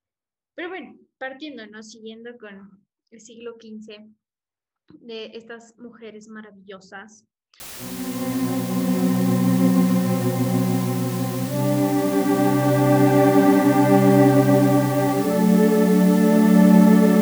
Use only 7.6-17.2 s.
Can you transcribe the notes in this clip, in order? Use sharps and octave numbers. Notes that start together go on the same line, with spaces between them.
B2 F#3 C4
C3 G3 D4 G4
F#3 A3 D4 A4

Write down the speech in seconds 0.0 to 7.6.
Pero bueno, partiendo, ¿no? Siguiendo con el siglo XV de estas mujeres maravillosas,